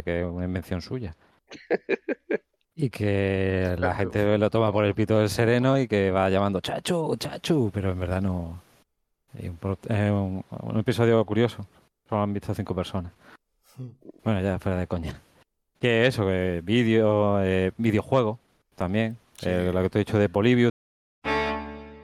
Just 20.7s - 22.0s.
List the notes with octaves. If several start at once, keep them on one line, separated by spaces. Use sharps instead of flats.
D2 D3 A3 C#4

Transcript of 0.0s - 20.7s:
que es una invención suya. Y que la gente lo toma por el pito del sereno y que va llamando Chachu, Chachu, pero en verdad no. Es un, un- un episodio curioso. Solo han visto cinco personas. Bueno, ya fuera de coña. Que eso, que vídeo, eh, videojuego también. Sí. Eh, lo que te he dicho de Polibio